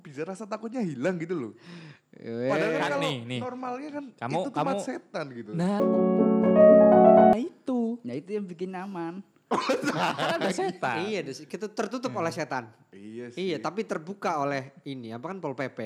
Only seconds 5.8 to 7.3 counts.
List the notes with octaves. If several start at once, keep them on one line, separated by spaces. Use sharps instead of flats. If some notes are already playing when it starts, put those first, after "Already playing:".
Already playing: F#3 A3 C#4 C#5
F#3
A3 C#4
F#3 C#5
D#5
A3 C#4
G#5
F#3 F#5
E5
A3 F#5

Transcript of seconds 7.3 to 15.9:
itu. Nah itu yang bikin aman. Kan ada setan. Iya, kita tertutup oleh setan. iya sih. Iya, tapi terbuka oleh ini apa kan Pol PP